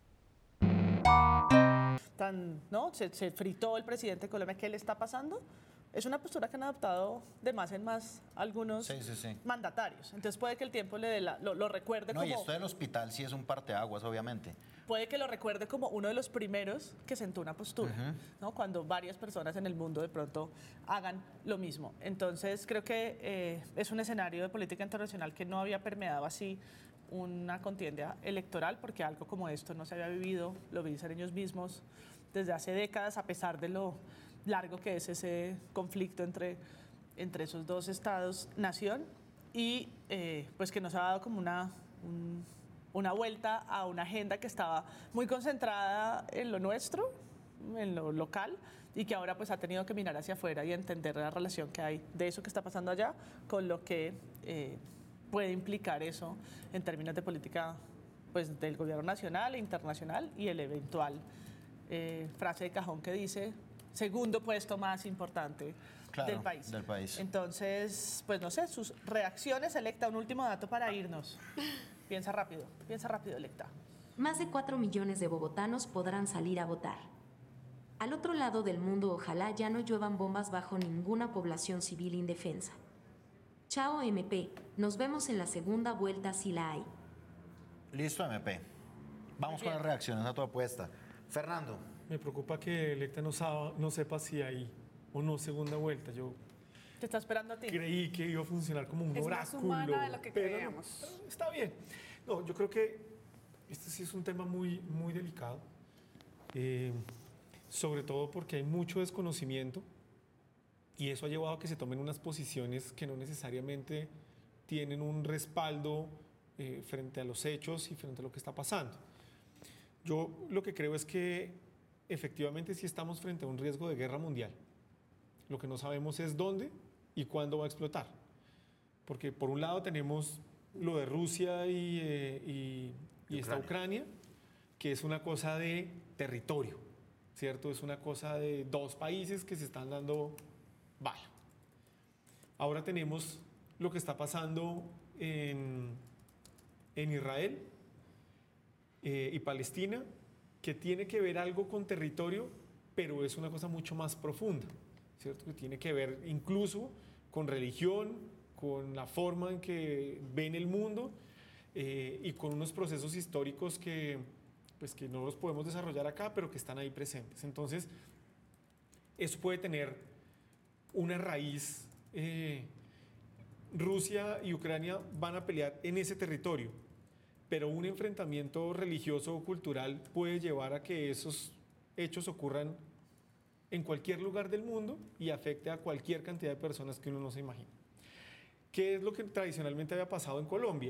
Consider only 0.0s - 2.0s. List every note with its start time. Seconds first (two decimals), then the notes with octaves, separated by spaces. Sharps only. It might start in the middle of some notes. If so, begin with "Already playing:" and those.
0.62 G2 F3 G#3
1.05 D#2 F#5 A#5 B5 D6
1.50 C3 C4 D#5